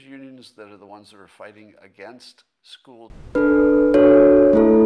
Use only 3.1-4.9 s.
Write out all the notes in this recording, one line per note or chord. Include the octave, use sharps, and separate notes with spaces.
D4 A4 B4
D4 F#4 A4 C#5
A3 E4 A4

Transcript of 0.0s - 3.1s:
unions that are the ones that are fighting against school